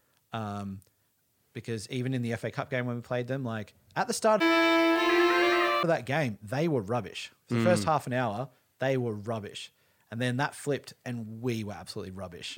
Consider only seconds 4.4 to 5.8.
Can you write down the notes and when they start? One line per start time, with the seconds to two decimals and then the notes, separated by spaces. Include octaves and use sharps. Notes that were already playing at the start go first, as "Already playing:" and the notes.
Already playing: E4 A4
4.98 F4 A4
5.09 G4
5.20 A4
5.31 C5
5.42 D5
5.53 E5
5.64 D5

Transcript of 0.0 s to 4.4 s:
um, because even in the FA Cup game when we played them, like at the start